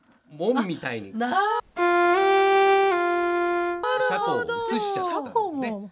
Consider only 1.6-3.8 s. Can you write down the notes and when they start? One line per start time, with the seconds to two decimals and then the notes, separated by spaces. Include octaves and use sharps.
1.78 F4
2.16 G4
2.91 F4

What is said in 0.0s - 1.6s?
門みたいにな